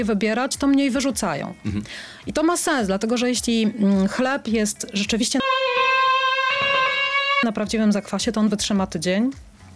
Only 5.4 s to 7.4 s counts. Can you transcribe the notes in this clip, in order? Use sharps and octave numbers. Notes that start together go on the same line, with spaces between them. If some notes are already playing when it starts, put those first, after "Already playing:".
Already playing: C5
B4
C5
C#5
C#5
C5
C#5